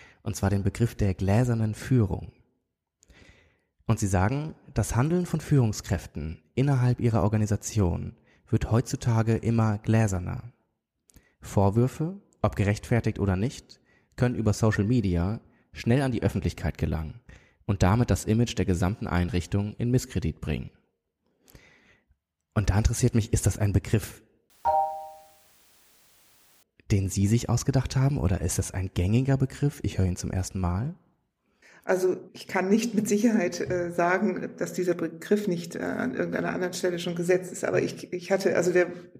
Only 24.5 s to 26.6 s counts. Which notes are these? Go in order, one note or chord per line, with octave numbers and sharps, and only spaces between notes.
D#5 G5 A#5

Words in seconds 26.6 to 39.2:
den Sie sich ausgedacht haben oder ist das ein gängiger Begriff? Ich höre ihn zum ersten Mal. Also ich kann nicht mit Sicherheit äh, sagen, dass dieser Begriff nicht äh, an irgendeiner anderen Stelle schon gesetzt ist, aber ich, ich hatte, also der